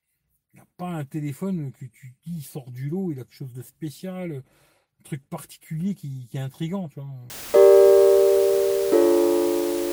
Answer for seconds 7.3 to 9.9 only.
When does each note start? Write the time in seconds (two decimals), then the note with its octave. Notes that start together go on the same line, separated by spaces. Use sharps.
7.54 G4 A#4 D5
8.92 D4 F4 A4 C#5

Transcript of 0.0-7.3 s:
Il n'y a pas un téléphone que tu dis sort du lot, il a quelque chose de spécial, un truc particulier qui, est intrigant, tu vois.